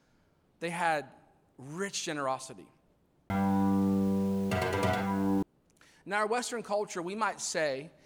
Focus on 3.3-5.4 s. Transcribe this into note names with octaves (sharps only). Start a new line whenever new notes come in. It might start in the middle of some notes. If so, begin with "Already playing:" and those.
Already playing: G2
F#2
F#2
G2
F#2
G2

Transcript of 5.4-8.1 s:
In our Western culture, we might say